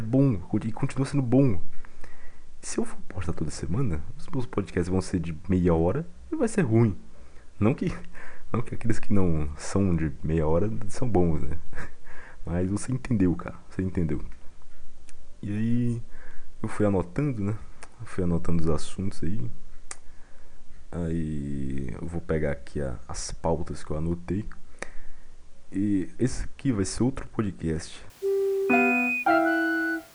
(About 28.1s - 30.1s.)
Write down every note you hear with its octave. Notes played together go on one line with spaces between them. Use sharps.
G4
B3 F5 D#7
E4 E5 F5 G5 F6
F#6